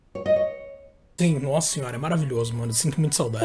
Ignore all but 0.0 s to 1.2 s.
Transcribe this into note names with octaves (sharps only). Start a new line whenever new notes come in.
C#5
D#5
C#5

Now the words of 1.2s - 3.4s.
Sim, nossa senhora, é maravilhoso, mano. Sinto muito saudade.